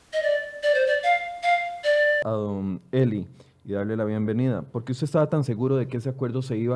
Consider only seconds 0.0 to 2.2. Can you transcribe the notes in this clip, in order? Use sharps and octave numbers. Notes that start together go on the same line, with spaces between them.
D#5
D5
D5
C5
D5
F5
F5
D5